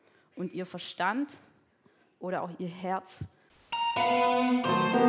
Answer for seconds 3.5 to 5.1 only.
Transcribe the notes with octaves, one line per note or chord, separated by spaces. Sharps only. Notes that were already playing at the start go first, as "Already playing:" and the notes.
A#5
B3 F5
D#3 F#3 A3 C5
A#3 B3 G4 A#4